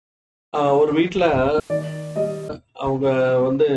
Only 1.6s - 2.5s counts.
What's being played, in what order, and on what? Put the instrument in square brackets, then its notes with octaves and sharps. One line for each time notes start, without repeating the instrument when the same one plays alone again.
[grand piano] D#3 D5
G3 D#5